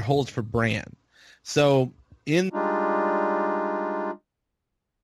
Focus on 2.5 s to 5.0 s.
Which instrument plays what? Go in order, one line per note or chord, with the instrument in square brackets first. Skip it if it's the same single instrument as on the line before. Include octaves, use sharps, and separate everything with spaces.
[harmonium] G3 G#3 D4 D#4 F4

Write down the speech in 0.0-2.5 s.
holds for Bran. So in